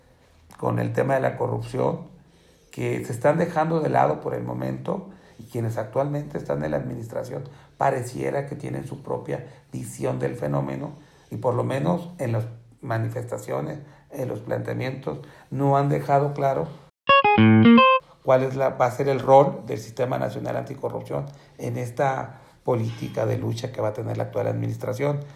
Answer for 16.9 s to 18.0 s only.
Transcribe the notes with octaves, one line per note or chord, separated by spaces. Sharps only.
C#5
G#4
A2
A#3
C5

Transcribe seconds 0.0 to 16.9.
con el tema de la corrupción, que se están dejando de lado por el momento y quienes actualmente están en la administración pareciera que tienen su propia visión del fenómeno y por lo menos en las manifestaciones, en los planteamientos, no han dejado claro